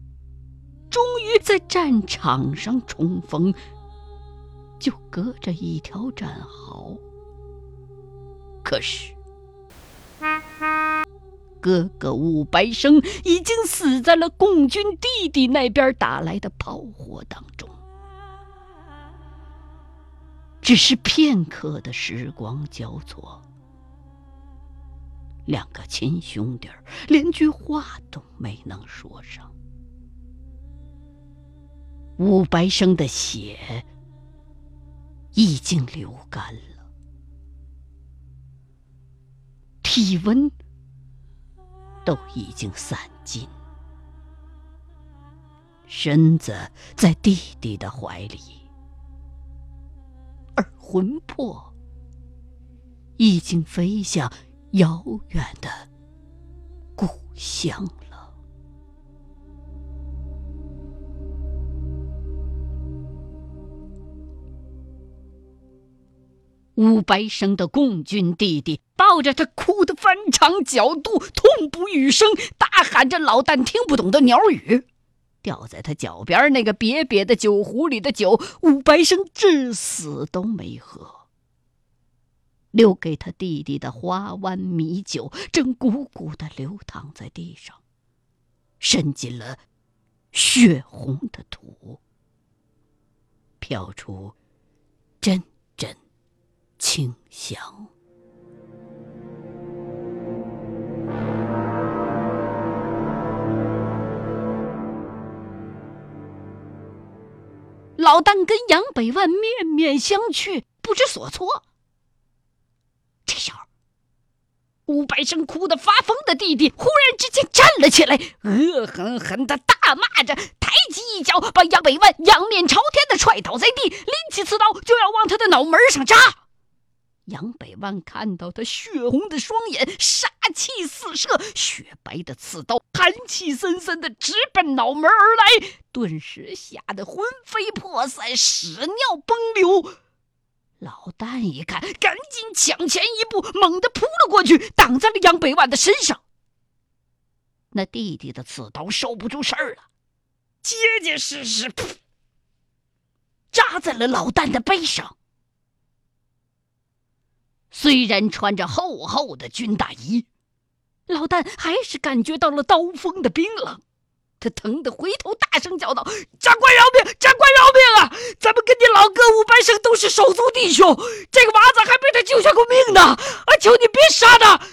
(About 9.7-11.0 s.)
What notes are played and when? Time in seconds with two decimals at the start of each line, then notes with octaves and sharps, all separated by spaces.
10.22 D#4
10.62 D#4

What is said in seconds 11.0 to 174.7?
哥哥武白生已经死在了共军弟弟那边打来的炮火当中。只是片刻的时光交错，两个亲兄弟连句话都没能说上。武白生的血已经流干了，体温都已经散尽，身子在弟弟的怀里。魂魄已经飞向遥远的故乡了。武白生的共军弟弟抱着他，哭得翻肠绞肚，痛不欲生，大喊着老旦听不懂的鸟语。掉在他脚边那个瘪瘪的酒壶里的酒，武白生至死都没喝。留给他弟弟的花湾米酒，正鼓鼓的流淌在地上，渗进了血红的土，飘出阵阵清香。老旦跟杨百万面面相觑，不知所措。这时候，武白生哭得发疯的弟弟忽然之间站了起来，恶狠狠地大骂着，抬起一脚把杨百万仰面朝天的踹倒在地，拎起刺刀就要往他的脑门上扎。杨百万看到他血红的双眼，杀气四射，雪白的刺刀寒气森森的直奔脑门而来，顿时吓得魂飞魄散，屎尿崩流。老旦一看，赶紧抢前一步，猛地扑了过去，挡在了杨百万的身上。那弟弟的刺刀受不住事儿了，结结实实，噗，扎在了老旦的背上。虽然穿着厚厚的军大衣，老旦还是感觉到了刀锋的冰冷。他疼得回头大声叫道：“长官饶命！长官饶命啊！咱们跟你老哥武白生都是手足弟兄，这个娃子还被他救下过命呢！啊，求你别杀他！